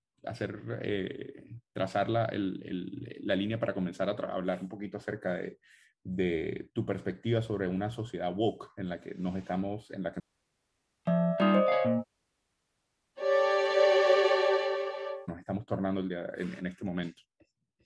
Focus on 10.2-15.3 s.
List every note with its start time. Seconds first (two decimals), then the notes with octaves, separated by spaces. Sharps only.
11.07 F3 D5 E5
11.40 G3 D#4 F4 D5 D#6
11.54 C5 D#5
11.68 C#5 F5
11.85 A#2
13.21 G4 A4 C#5 D5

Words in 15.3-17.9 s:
nos estamos tornando el en, este momento.